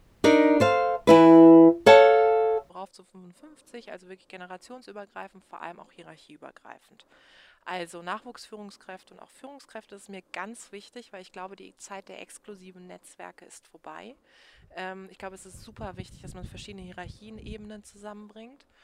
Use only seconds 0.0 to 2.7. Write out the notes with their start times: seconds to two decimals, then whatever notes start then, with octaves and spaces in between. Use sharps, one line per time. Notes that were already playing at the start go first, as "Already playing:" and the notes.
0.24 D4 D#4 A#4
0.60 A4 C5 F5
1.07 E3 E4 B4
1.86 A4 C#5 F5 F#5 A5